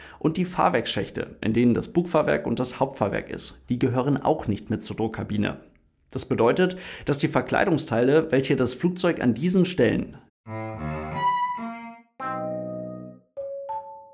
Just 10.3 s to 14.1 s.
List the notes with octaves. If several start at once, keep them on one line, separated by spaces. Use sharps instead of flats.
A2
D#2
B5
A#3
B1 C4 D#5
C#5
A5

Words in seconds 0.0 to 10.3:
und die Fahrwerksschächte, in denen das Bugfahrwerk und das Hauptfahrwerk ist, die gehören auch nicht mit zur Druckkabine. Das bedeutet, dass die Verkleidungsteile, welche das Flugzeug an diesen Stellen